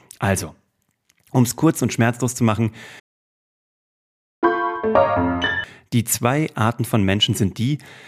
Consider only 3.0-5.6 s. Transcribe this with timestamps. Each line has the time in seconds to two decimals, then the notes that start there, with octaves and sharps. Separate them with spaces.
4.43 F4 A4 B5 C#6 G6
4.84 A3
4.95 C#5 D#5 F5 A#5 D6 F6
5.16 F2
5.42 G#6 A6 F#7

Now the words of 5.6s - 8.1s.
die zwei Arten von Menschen sind die,